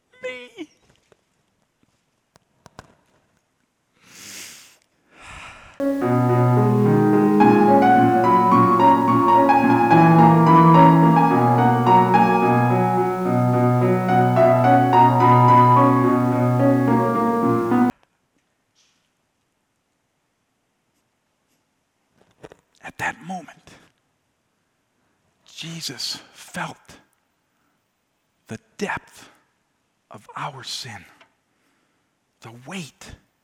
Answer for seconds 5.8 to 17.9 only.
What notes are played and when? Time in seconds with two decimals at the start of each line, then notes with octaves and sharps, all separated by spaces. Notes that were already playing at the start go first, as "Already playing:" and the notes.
Already playing: C#4
6.01 B2
6.29 B2
6.57 G#3
6.85 D#3
7.13 G#3
7.40 A#2 G#5
7.68 C#4
7.82 F#5
7.96 A#2
8.24 F#3 B5
8.51 A#2 C#6
8.79 C#4 A#5
9.08 A#2 C#6
9.28 A#5
9.35 C#4
9.49 G#5
9.63 A#2
9.70 G#5
9.91 E3 G#5
10.18 A#3 A#5
10.46 E3 B5
10.74 C#4 A#5
11.02 A#3
11.16 G#5
11.30 B2
11.58 A#3 F#5
11.86 F#3 A#5
12.14 A#3 G#5
12.42 B2
12.70 F#3
12.97 F#3
13.25 B2
13.53 B2
13.81 F#3
14.08 B2 F#5
14.36 B2 E5
14.64 C#4 F#5
14.92 B2 A#5
15.20 B2 B5
15.48 B2 B5
15.76 C#4 C#6
16.04 B2
16.32 B2
16.59 C#4
16.88 A#3
17.15 A#3
17.43 A#2
17.71 B3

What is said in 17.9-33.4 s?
That moment, Jesus felt the depth of our sin, the weight